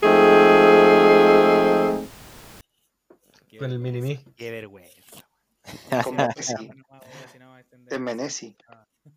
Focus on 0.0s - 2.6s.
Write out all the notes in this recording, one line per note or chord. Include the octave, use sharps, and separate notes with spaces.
F3 G#3 A3 C4 D#4 G#4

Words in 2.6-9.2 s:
Qué Con el mini-me. Qué vergüenza. Con weón. Messi. Es Menesi.